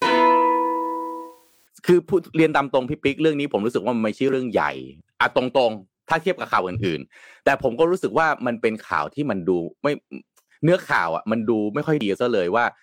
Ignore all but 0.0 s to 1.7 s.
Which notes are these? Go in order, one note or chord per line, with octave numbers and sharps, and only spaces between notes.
B3 E4 F4 A#4 B4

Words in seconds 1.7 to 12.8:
คือพูดเรียนตามตรงพี่ปิ๊กเรื่องนี้ผมรู้สึกว่ามันไม่ใช่เรื่องใหญ่อะตรงๆ ถ้าเทียบกับข่าวอื่นๆ แต่ผมก็รู้สึกว่ามันเป็นข่าวที่มันดูไม่เนื้อข่าวอะมันดูไม่ค่อยดีซะเลยว่า